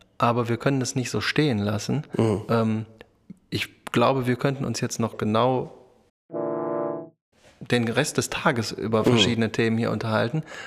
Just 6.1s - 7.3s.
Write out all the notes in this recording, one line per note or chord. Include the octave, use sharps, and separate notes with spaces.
A#2 D3 E3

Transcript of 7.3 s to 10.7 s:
den Rest des Tages über mhm. verschiedene mhm. Themen hier unterhalten.